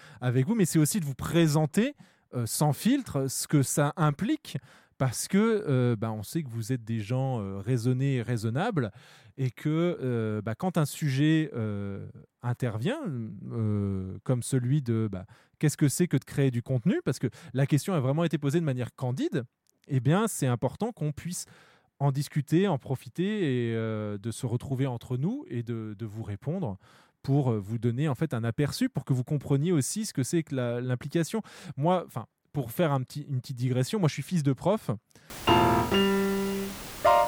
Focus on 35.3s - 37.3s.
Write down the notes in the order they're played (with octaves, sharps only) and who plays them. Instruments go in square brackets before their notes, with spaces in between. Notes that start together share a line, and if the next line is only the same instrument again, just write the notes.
[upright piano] E1 A2 F4 A5 F7
G3 F7
D5 D#5 F5 A#5 C6